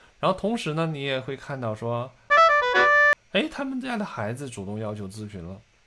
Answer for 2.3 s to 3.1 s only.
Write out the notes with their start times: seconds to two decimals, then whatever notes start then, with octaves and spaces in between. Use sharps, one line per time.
2.31 D5
2.37 E5
2.49 D5
2.62 B4
2.75 F#4 B4 D5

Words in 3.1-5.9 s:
哎，他们家的孩子主动要求咨询了，